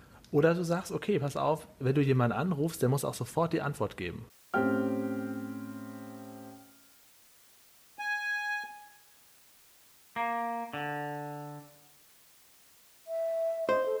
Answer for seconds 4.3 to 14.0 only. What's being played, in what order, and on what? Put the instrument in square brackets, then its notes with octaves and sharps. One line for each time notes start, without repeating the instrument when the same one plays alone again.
[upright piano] A2 C4 C#4 G4 G5 F6
[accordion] G#5
[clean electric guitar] A#3
D3
[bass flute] E5
[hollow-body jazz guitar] C5 [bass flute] D#5
[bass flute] A4